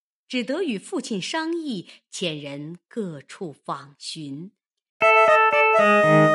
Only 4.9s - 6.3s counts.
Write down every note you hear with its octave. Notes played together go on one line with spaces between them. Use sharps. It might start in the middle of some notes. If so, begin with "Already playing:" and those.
A4 E5
E5
A4 D#5
A4 D5
E5
G#3 D#5
D#3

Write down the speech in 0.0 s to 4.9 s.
只得与父亲商议，遣人各处访寻，